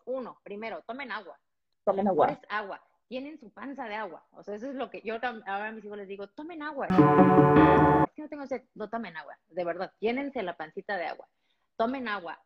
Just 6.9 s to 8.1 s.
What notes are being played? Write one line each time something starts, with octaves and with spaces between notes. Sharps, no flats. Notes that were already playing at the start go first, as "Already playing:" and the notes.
Already playing: F#3
D3
F#3
D3
D#2
D#2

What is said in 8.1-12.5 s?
Es que no tengo sed, no tomen agua. De verdad, llénense la pancita de agua. Tomen agua.